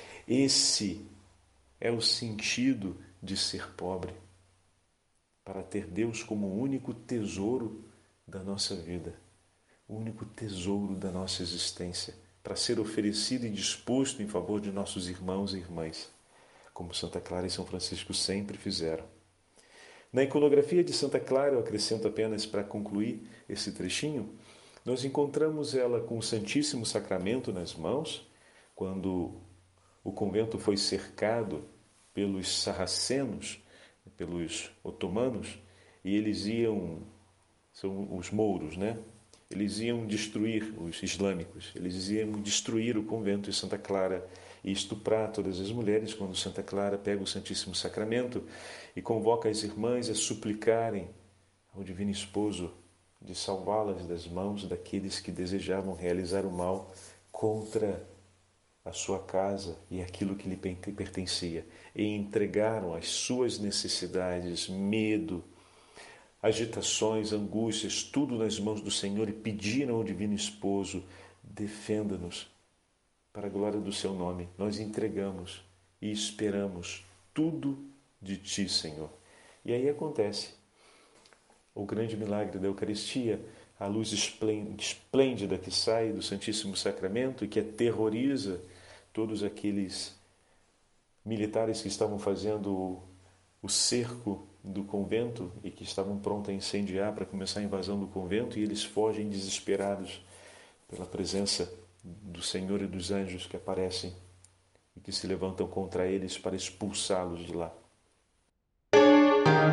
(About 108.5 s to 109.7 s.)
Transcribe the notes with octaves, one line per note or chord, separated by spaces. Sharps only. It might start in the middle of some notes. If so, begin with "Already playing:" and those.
D4 G#4 C#5
D#3 G4 F5